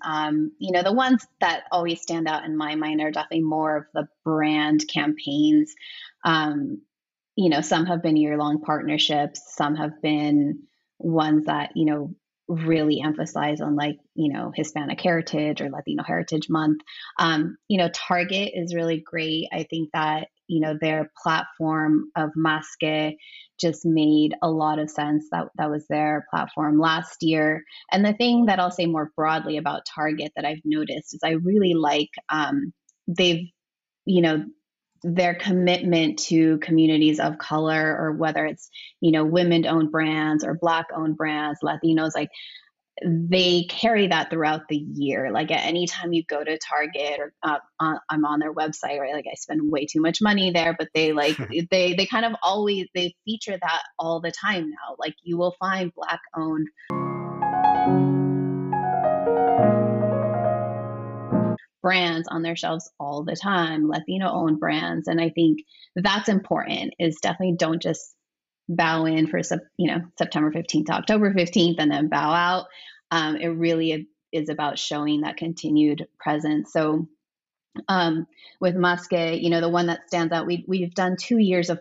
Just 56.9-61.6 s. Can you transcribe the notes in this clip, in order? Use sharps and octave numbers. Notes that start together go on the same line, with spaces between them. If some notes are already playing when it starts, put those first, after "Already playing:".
Already playing: C#3 F3 G#3 C6 C#6
G#5
F#5
G#5
F#5
C#3 F#3 F#5
G#5
F#5
F5
D#5
A#4
F#5
F5
A#2 G#3 D#5
D#5
C#5
D#5
F5
D#5
A#2 F3 G#3